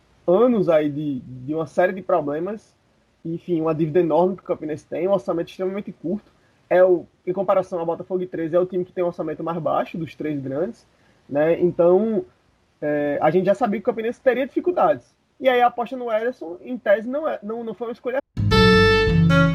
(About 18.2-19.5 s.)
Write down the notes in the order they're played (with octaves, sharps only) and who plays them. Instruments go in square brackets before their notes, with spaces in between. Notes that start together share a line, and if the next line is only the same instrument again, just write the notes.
[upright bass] G#2 G#3
[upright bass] A#1 F#3 [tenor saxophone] A4
[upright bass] G1
F#1 E3
[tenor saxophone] C#4